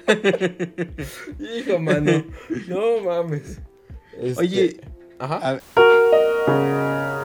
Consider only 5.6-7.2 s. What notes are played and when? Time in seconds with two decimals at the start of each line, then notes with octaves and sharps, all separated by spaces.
5.77 F#4 A#4
6.12 D#5
6.47 C#3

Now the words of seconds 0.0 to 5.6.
Hijo, mano. No mames. Este, Oye, Ajá. a,